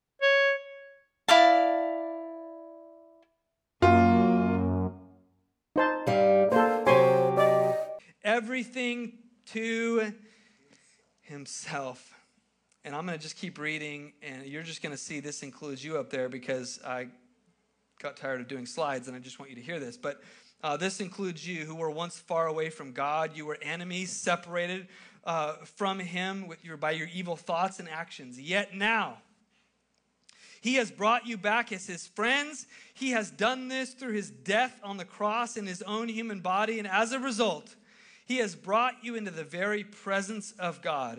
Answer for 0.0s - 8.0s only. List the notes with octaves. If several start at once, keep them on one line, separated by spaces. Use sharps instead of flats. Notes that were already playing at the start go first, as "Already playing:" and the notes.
C#5
E4 D5 F5 A5
F#2 A#3 F4
D#4 C5 A5
G2 G3 F5
A#3 A4 C5 F5
C3 F#3 G4 C5 C#5 G#5 C6
D5 D#5